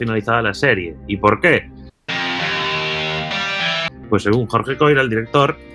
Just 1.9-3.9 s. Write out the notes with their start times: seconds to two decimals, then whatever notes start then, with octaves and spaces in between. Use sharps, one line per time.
2.10 F2
2.40 D#2
3.32 G3
3.60 E3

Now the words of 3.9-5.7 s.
Pues según Jorge Coira, el director,